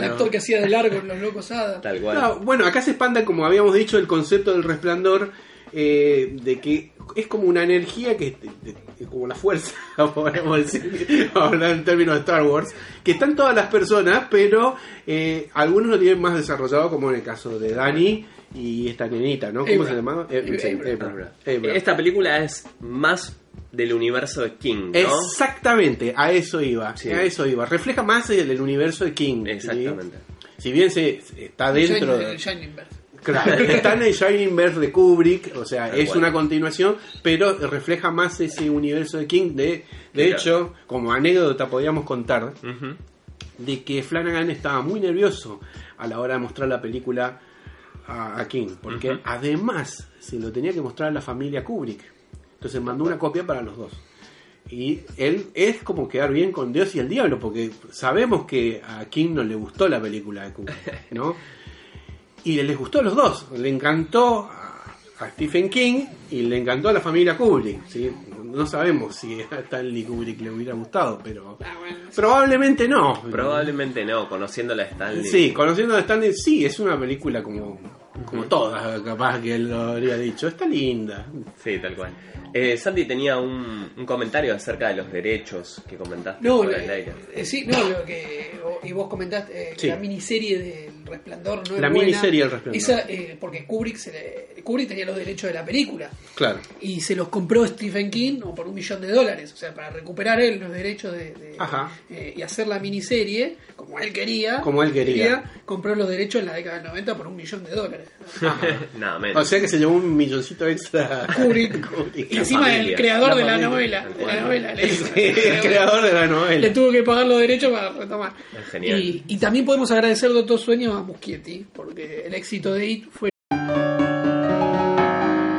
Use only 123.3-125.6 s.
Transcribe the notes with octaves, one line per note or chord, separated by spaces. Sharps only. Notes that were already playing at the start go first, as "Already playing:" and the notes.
D3 G5
D5
D3 C#5
D3 C#5
D3 D5
D#5
F#3
G#5
F#3
G#5
G#1 G#5
G#2 G5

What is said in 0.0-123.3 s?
el actor que hacía de largo en Los Locos Ada. Tal cual. Claro, bueno, acá se expanda, como habíamos dicho, el concepto del resplandor, eh, de que es como una energía que, de- de- como la fuerza, podemos decir, hablar en términos de Star Wars, que están todas las personas, pero eh, algunos lo tienen más desarrollado, como en el caso de Dani y esta nenita, ¿no? ¿Cómo Abra. se llamaba? Eh, sí, Abra. Esta película es más del universo de King, ¿no? Exactamente, a eso iba, Sí. a eso iba. Refleja más el, el universo de King. ¿sí? Exactamente. Si bien se está dentro Shining- de... Shining Bird. Claro, está en el Shining Bird de Kubrick, o sea, es una continuación, pero refleja más ese universo de King. De, de Claro. hecho, como anécdota podríamos contar de que Flanagan estaba muy nervioso a la hora de mostrar la película a, a King, porque además se lo tenía que mostrar a la familia Kubrick. Entonces mandó una copia para los dos. Y él es como quedar bien con Dios y el diablo, porque sabemos que a King no le gustó la película de Kubrick, ¿no? Y les gustó a los dos. Le encantó a Stephen King y le encantó a la familia Kubrick. ¿sí? No sabemos si a Stanley Kubrick le hubiera gustado, pero Ah, bueno, probablemente no. Probablemente no, conociendo la Stanley. Sí, conociendo a Stanley, sí, es una película como, como todas, capaz que él lo habría dicho. Está linda. Sí, tal cual. Eh, Sandy tenía un, un comentario acerca de los derechos que comentaste. No, aire. eh, sí, no, lo que y vos comentaste eh, que Sí. la miniserie del Resplandor no es La buena. miniserie del Resplandor. Esa, eh, porque Kubrick, se le- Kubrick tenía los derechos de la película Claro. y se los compró Stephen King o por un millón de dólares, o sea, para recuperar él los derechos de, de- Ajá. eh, y hacer la miniserie como él quería. Como él quería. compró los derechos en la década del 90 por un millón de dólares. Nada menos. O sea que se llevó un milloncito extra. Kubrick. Kubrick. Y encima familia. el creador La de la novela, de la novela, le- el creador de la novela. le tuvo que pagar los derechos para retomar. Genial. Y, y también podemos agradecer Doctor Sueño a Muschietti, porque el éxito de It fue